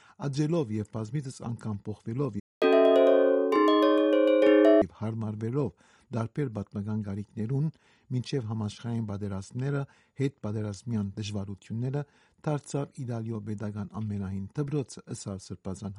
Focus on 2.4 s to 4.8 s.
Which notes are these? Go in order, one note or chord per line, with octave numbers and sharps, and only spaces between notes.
C#4 F#4 A4 D#5
E5
D#5
C5
C#5
D#4 G#4 C6
D#5
C#5
C#5
C5
C5
D#4 G#4 C#5
E5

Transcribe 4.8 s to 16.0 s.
եւ հարմարվելով դարբեր պատմական գարիկներուն, մինչև համաշխարհային պատերազմները, հետ պատերազմյան դժվարությունները դարձավ Իտալիո pedagogan ամենահին դբրոցը ըսալ սրբազան